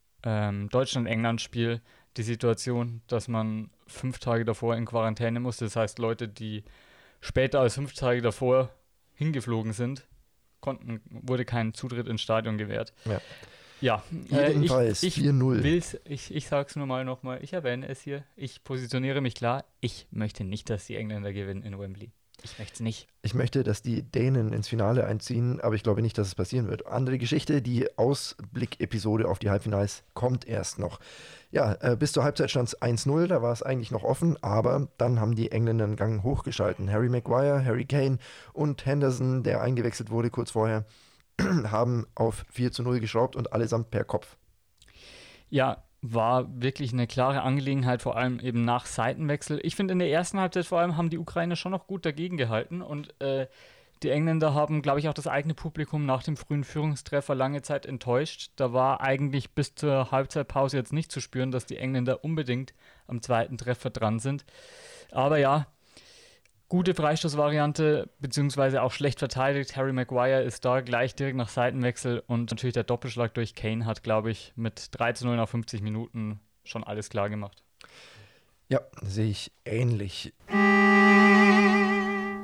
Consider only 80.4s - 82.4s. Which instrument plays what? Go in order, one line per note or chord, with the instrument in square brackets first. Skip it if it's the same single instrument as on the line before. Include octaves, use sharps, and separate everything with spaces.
[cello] G#3 G4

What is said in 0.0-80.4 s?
ähm, Deutschland-England-Spiel die Situation, dass man fünf Tage davor in Quarantäne musste. Das heißt, Leute, die später als fünf Tage davor hingeflogen sind, konnten, wurde kein Zutritt ins Stadion gewährt. Ja. Ja, Jedenfalls äh, ich, ich 4-0. will's, ich, ich sag's nur mal nochmal, ich erwähne es hier, ich positioniere mich klar, ich möchte nicht, dass die Engländer gewinnen in Wembley. Ich möchte es nicht. Ich möchte, dass die Dänen ins Finale einziehen, aber ich glaube nicht, dass es passieren wird. Andere Geschichte, die Ausblick-Episode auf die Halbfinals kommt erst noch. Ja, äh, bis zur Halbzeit stand es 1-0, da war es eigentlich noch offen, aber dann haben die Engländer einen Gang hochgeschalten. Harry Maguire, Harry Kane und Henderson, der eingewechselt wurde kurz vorher, haben auf 4 zu 0 geschraubt und allesamt per Kopf. Ja, war wirklich eine klare Angelegenheit, vor allem eben nach Seitenwechsel. Ich finde, in der ersten Halbzeit vor allem haben die Ukrainer schon noch gut dagegen gehalten und äh, die Engländer haben, glaube ich, auch das eigene Publikum nach dem frühen Führungstreffer lange Zeit enttäuscht. Da war eigentlich bis zur Halbzeitpause jetzt nicht zu spüren, dass die Engländer unbedingt am zweiten Treffer dran sind. Aber ja, gute Freistoßvariante, beziehungsweise auch schlecht verteidigt. Harry Maguire ist da gleich direkt nach Seitenwechsel und natürlich der Doppelschlag durch Kane hat, glaube ich, mit 3 zu 0 nach 50 Minuten schon alles klar gemacht. Ja, sehe ich ähnlich.